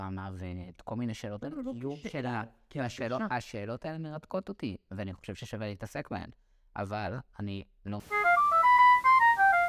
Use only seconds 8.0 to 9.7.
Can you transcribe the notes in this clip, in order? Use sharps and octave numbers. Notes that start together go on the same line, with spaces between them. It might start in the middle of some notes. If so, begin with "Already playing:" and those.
G#4
F5
D6
E5
B5
B5
C6
A#5
G5
F5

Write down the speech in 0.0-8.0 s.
המוות, כל מיני שאלות. לא, לא, ה- כי השאלות- האלה מרתקות אותי, ואני חושב ששווה להתעסק בהן. אבל אני לא